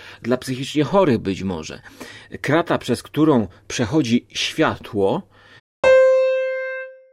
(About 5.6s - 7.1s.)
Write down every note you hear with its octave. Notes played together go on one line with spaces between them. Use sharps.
C5